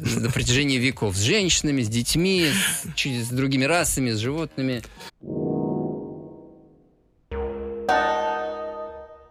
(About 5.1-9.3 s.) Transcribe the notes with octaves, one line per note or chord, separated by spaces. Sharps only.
F#1 C#2 B2 D#3
C#2 A#4
D#4 F#5 A5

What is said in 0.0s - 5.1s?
на протяжении веков. С женщинами, с детьми, с, с другими расами, с животными.